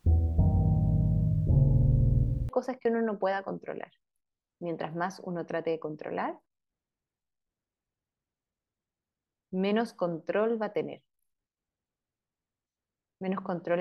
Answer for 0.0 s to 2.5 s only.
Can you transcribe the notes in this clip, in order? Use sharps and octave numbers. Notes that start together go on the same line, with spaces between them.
E2
A1 F#2 D#3
E1 A#1 C#3